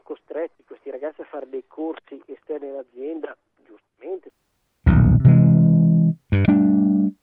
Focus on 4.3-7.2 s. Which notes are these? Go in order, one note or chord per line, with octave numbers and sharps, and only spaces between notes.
D#1 B1 F2 A#2
C3 E3 G#3
G2
G3 A3 D4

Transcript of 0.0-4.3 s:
costretti questi ragazzi a fare dei corsi esterni all'azienda sicuramente